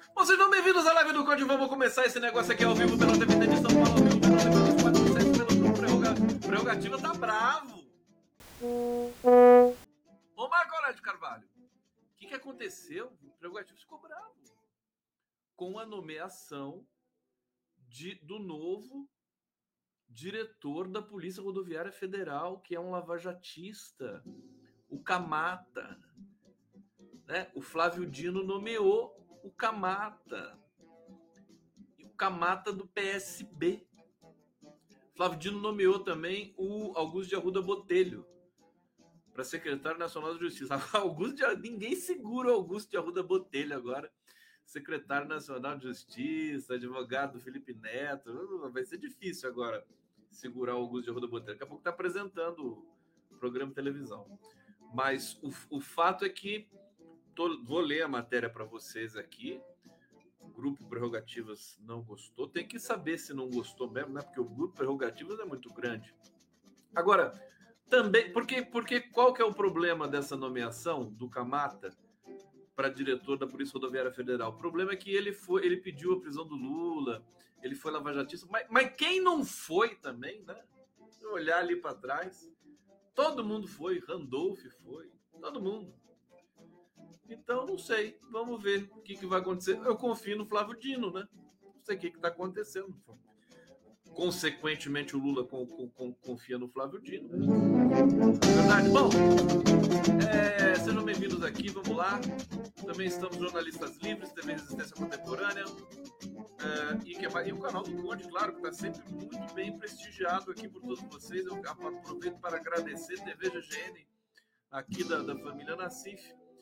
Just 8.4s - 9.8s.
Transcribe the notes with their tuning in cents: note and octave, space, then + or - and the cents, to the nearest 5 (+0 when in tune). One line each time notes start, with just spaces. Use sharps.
B3 -45
B3 -5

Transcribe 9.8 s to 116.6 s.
Ô, Marco Aurélio de Carvalho, que, que aconteceu? O Prerrogativo ficou bravo com a nomeação de, do novo diretor da Polícia Rodoviária Federal, que é um lavajatista, o Camata. Né? O Flávio Dino nomeou o Camata. E o Camata do PSB. Flávio Dino nomeou também o Augusto de Arruda Botelho para secretário nacional de Justiça. Augusto de, ninguém segura o Augusto de Arruda Botelho agora. Secretário Nacional de Justiça, advogado Felipe Neto. Uh, Vai ser difícil agora segurar o Augusto de Arruda Botelho. Daqui a pouco está apresentando o programa de televisão. Mas o, o fato é que tô- vou ler a matéria para vocês aqui. O grupo Prerrogativas não gostou. Tem que saber se não gostou mesmo, né? Porque o grupo Prerrogativas é muito grande. Agora, também, porque, porque qual que é o problema dessa nomeação do Camata para diretor da Polícia Rodoviária Federal? O problema é que ele foi, ele pediu a prisão do Lula, ele foi lavajatista, mas, mas quem não foi também, né? Se olhar ali para trás, todo mundo foi, Randolph foi, todo mundo. Então, não sei, vamos ver o que, que vai acontecer. Eu confio no Flávio Dino, né? Não sei o que está acontecendo. Consequentemente o Lula com, com, com, confia no Flávio Dino. Verdade? Bom, é, sejam bem-vindos aqui, vamos lá. Também estamos jornalistas livres, TV Resistência Contemporânea. É, e, que, é e o canal do Conde, claro, que está sempre muito bem prestigiado aqui por todos vocês. Eu aproveito para agradecer TV GGN aqui da, da família Nassif.